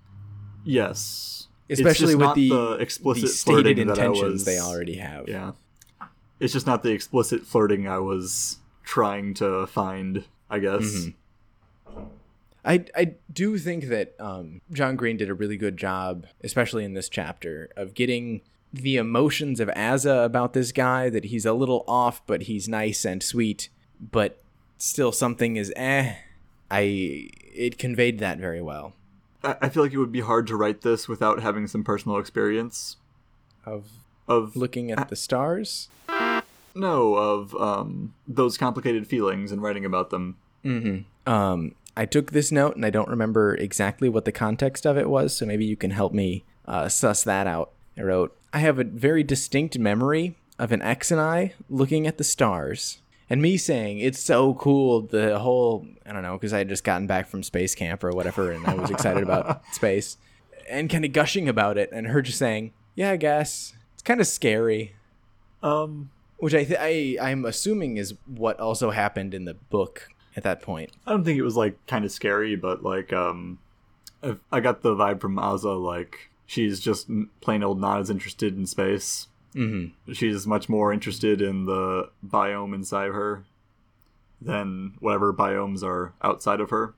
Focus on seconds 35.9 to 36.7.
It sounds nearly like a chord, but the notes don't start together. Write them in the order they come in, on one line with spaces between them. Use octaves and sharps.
E4 G4 F4 A#3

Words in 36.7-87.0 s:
no of um those complicated feelings and writing about them. Um, I took this note and I don't remember exactly what the context of it was, so maybe you can help me uh, suss that out. I wrote, I have a very distinct memory of an X and I looking at the stars and me saying, it's so cool. The whole, I don't know, because I had just gotten back from space camp or whatever and I was excited about space and kind of gushing about it, and her just saying, yeah, I guess. It's kind of scary. Um Which I, th- I I'm assuming is what also happened in the book at that point. I don't think it was like kind of scary, but like um, I, got the vibe from Aza like she's just plain old not as interested in space. Mm-hmm. She's much more interested in the biome inside her than whatever biomes are outside of her.